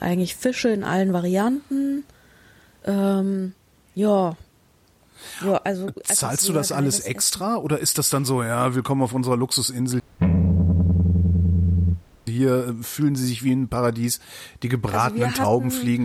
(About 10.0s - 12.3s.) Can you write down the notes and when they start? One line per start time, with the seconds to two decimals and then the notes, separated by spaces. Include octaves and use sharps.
10.21 F2 E3 F#3 G3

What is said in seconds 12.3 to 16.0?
hier, äh, fühlen Sie sich wie ein Paradies, die gebratenen Also wir Tauben hatten- fliegen